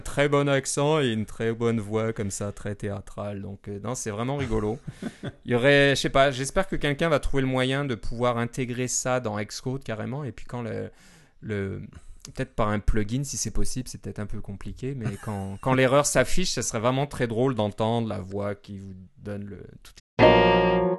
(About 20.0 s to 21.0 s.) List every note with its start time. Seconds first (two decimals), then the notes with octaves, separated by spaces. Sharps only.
20.19 A#1 F3 F#3 A#3 B3 D4 D#5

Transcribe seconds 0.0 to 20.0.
très bon accent et une très bonne voix comme ça, très théâtrale. Donc euh, non, c'est vraiment rigolo. Il y aurait, je sais pas, j'espère que quelqu'un va trouver le moyen de pouvoir intégrer ça dans Xcode carrément. Et puis quand le, le peut-être par un plugin si c'est possible, c'est peut-être un peu compliqué, mais quand, quand l'erreur s'affiche, ça serait vraiment très drôle d'entendre la voix qui vous donne le, toute